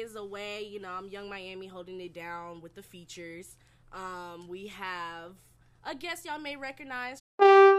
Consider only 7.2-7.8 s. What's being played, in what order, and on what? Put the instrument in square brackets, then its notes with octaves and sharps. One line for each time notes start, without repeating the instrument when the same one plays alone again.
[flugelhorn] G4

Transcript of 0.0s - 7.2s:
is away, you know, I'm Yung Miami holding it down with the features. Um, we have a guest y'all may recognize